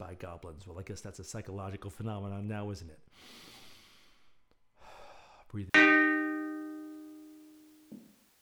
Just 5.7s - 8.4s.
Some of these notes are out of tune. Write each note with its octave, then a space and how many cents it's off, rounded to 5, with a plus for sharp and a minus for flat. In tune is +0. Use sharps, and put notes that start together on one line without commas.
D#4 -20 G4 +0